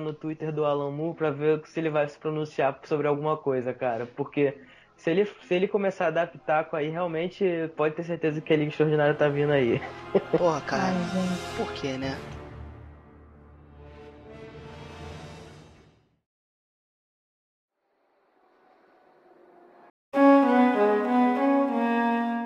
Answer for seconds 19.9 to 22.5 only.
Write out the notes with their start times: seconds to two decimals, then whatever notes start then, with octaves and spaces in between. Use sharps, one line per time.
20.15 C#4
20.46 B3
20.77 G#3
21.08 B3
21.40 C#4
21.72 A#3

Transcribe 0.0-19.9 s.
no Twitter do Alan Moore pra ver se ele vai se pronunciar sobre alguma coisa, cara. Porque se ele, se ele começar a dar pitaco aí, realmente pode ter certeza que a Liga Extraordinária tá vindo aí. Porra, cara. Ai, por que, né?